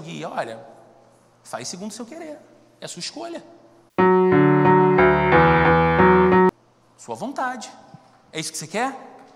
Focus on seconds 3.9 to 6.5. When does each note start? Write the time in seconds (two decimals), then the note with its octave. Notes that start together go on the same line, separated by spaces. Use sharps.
3.98 F#3
4.32 D3
4.65 F#3
4.98 D2
5.32 E2
5.65 E2
5.99 F#3
6.32 F#3